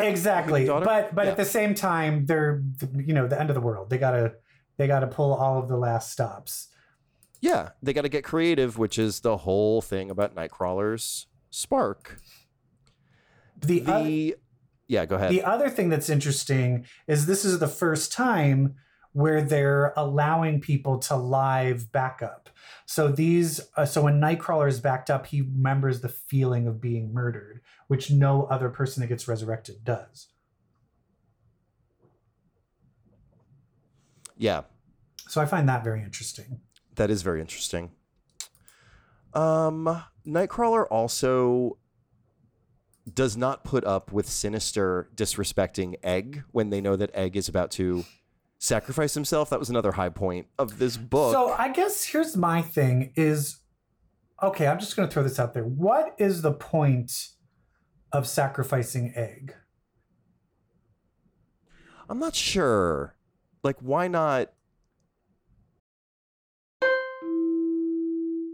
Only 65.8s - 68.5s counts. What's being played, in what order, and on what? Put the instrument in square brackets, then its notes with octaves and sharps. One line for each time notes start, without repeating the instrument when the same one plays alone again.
[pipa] C5
[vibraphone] E4